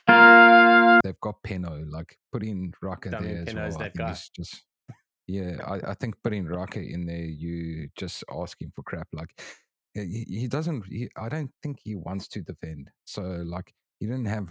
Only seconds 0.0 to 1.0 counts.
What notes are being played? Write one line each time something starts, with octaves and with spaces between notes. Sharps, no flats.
A#3 F4 A#4 F5